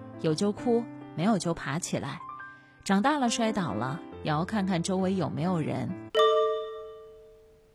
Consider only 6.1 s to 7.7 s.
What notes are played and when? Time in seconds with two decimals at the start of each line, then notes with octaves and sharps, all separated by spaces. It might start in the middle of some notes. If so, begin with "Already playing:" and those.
6.15 A4 D#5 D6